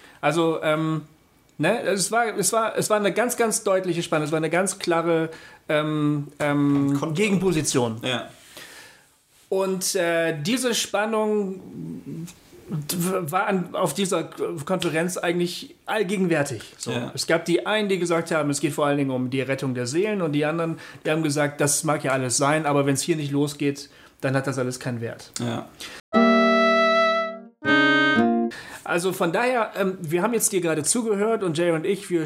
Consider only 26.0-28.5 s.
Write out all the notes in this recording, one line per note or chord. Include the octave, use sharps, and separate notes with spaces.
G3 A#3 G4 E5
C#3 D4 D#4
A#3 F4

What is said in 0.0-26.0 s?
Also, ähm, ne, es war, es, war, es war eine ganz, ganz deutliche Spannung, es war eine ganz klare ähm, ähm, Gegenposition. Ja. Und äh, diese Spannung war an, auf dieser Konferenz eigentlich allgegenwärtig. So. Ja. Es gab die einen, die gesagt haben, es geht vor allen Dingen um die Rettung der Seelen und die anderen, die haben gesagt, das mag ja alles sein, aber wenn es hier nicht losgeht, dann hat das alles keinen Wert. Ja.